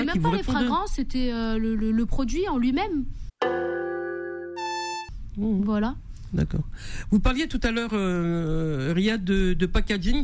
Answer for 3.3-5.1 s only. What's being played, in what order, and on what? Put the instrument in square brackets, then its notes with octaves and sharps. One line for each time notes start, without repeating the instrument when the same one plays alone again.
[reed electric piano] E2 F4 C5 [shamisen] G3 B3 [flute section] G4 F#6 G#6
[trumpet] A5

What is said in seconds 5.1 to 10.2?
Mmh. Voilà. D'accord. Vous parliez tout à l'heure, euh, Riyad, de, de packaging.